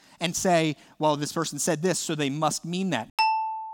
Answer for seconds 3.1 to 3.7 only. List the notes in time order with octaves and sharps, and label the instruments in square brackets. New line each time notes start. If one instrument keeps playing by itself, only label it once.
[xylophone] A5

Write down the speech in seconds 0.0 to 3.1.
and say, well, this person said this, so they must mean that.